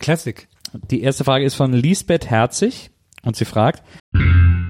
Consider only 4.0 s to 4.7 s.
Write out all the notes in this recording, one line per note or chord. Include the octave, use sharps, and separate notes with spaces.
F#2
C3
F2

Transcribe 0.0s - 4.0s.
Classic. Die erste Frage ist von Lisbeth Herzig und sie fragt,